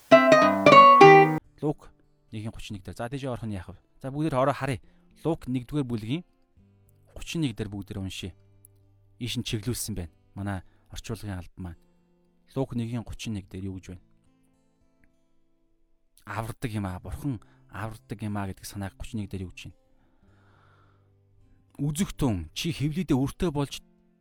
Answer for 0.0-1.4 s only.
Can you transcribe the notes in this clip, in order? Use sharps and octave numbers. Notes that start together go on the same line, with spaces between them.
C4 E5
D#5
G2
D5
B3 C#5
D#3 G4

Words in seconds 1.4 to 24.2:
Лук 1:31 дээр. За тийш орох нь яах вэ? За бүгдээр ороо харъя. Лук 1-р бүлгийн 31 дээр бүгдээр уншия. Ийш нь чиглүүлсэн байна. Манай орчуулгын албан маань. Лук 1:31 дээр юу гэж байна? Авардаг юм аа. Бурхан авардаг юм аа гэдэг санааг 31 дээр юу гэж байна? Үзэгтэн чи хевлидээ өртөө болж